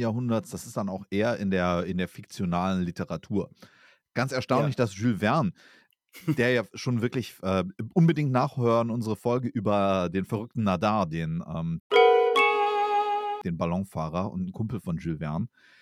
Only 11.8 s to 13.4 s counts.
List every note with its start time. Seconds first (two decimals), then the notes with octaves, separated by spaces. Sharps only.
11.92 G#4 A#4 B4 F#5
12.36 G#4 C#6 C#7 E7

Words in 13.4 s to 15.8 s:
den Ballonfahrer und ein Kumpel von Jules Verne.